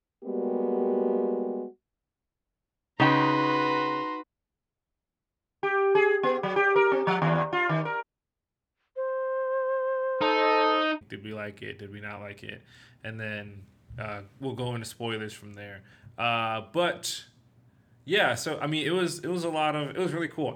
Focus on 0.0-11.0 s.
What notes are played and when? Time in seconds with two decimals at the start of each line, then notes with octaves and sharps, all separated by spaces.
0.24 G3 G#3 A#3 B3 F#4 G4
3.00 C#3 D#4 F#4 B4 G5 A#5 C6
5.63 G4
5.95 G#4
6.23 B3
6.43 F#3
6.56 G4
6.76 A#4
6.92 C4
7.07 F3
7.22 D#2
7.53 F4
7.69 D#3
7.85 A#4
8.96 C5
10.21 D#4 A4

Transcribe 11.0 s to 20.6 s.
Did we like it? Did we not like it? And then uh, we'll go into spoilers from there. Uh, but yeah, so I mean, it was it was a lot of it was really cool,